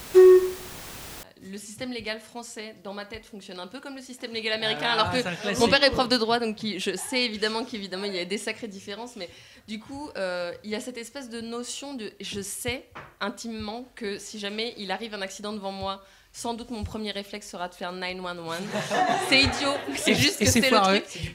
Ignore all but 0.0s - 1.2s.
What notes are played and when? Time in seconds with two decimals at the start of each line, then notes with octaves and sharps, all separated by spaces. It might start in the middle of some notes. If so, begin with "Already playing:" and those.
0.15 F#4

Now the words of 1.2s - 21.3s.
le système légal français, dans ma tête, fonctionne un peu comme le système légal américain. Ah, alors que mon père est prof de droit, donc il- je sais évidemment qu'évidemment, il y a des sacrées différences. Mais du coup, euh, il y a cette espèce de notion de. Je sais intimement que si jamais il arrive un accident devant moi, sans doute mon premier réflexe sera de faire 911. c'est idiot, c'est juste et que c'est le truc.